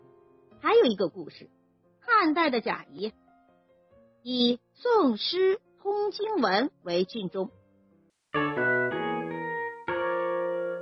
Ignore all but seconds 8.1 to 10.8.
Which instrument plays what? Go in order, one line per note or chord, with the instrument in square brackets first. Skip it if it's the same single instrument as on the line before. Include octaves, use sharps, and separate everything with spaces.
[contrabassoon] D3 [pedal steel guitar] A4 C#5 D5
[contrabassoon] B2 [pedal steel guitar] E5 B5 F#6
[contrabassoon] E2 [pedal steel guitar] A#3 G#4 C#5
[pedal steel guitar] A#4
[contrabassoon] F3 [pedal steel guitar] A#4 C#5 D5